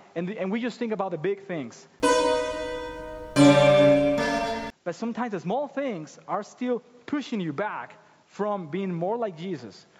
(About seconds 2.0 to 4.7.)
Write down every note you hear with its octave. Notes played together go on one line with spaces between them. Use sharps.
D#4 B4
C#3 G3 D5
A3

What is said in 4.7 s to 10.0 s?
But sometimes the small things are still pushing you back from being more like Jesus.